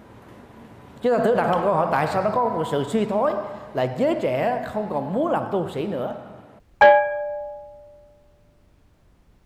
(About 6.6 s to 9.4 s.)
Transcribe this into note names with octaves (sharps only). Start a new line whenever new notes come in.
D5 G#5